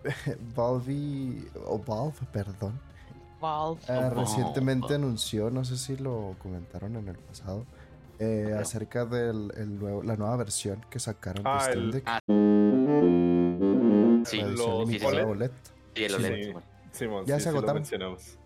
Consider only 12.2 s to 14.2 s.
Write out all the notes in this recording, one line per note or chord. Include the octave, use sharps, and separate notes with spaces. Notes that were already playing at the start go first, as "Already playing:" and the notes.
G#2
C3
D3
F2
G2
C3
A#2
G#2
A#2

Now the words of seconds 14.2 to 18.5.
sí, la edición los limitada OLED. OLED. y el sí, OLED. Simón, Ya sí, se sí lo agotaron. mencionamos.